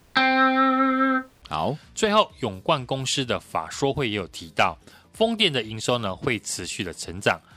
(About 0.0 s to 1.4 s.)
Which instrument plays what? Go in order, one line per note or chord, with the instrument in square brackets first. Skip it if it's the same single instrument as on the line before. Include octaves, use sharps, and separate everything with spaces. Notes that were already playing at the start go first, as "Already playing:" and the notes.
[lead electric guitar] C4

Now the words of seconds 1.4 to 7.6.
好，最后永冠公司的法说会也有提到，风电的营收呢会持续的成长。